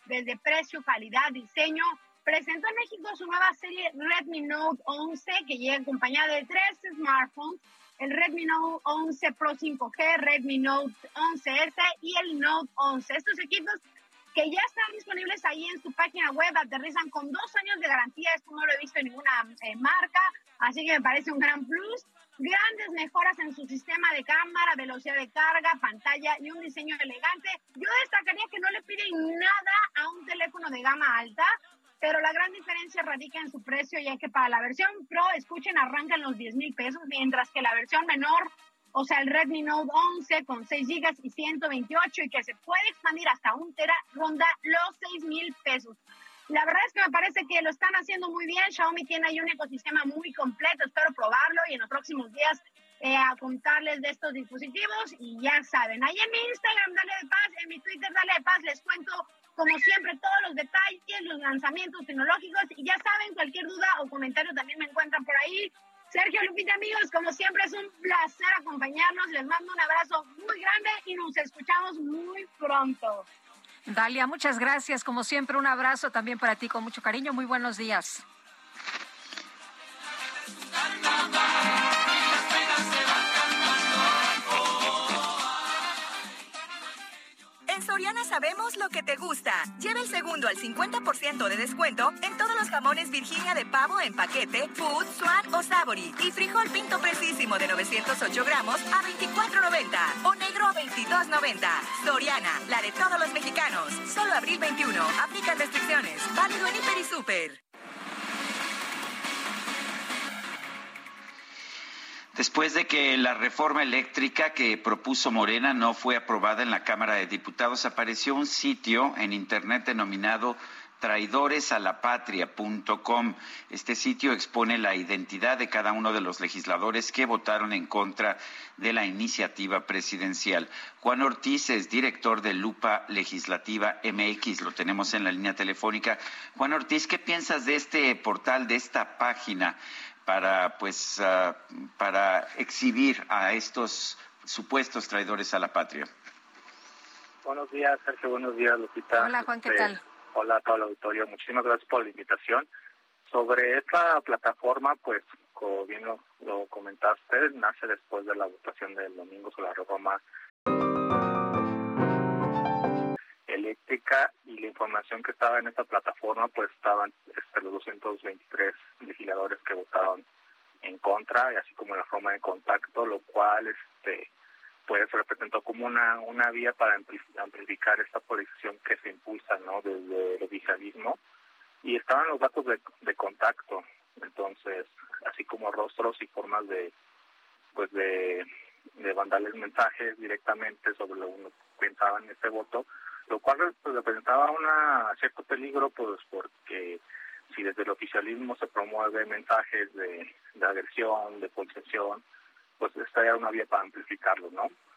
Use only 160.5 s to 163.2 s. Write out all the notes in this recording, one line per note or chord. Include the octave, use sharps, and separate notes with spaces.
D#3 G3 C4 D#6
D6
D#6
A#2 F#3 C4 D6
D#6
D6
A2 A3 C4 D6
C3 D#3 F#3 C4
D3 A3 C4 C6
A5
G5
A5
D3 G3 C4 G5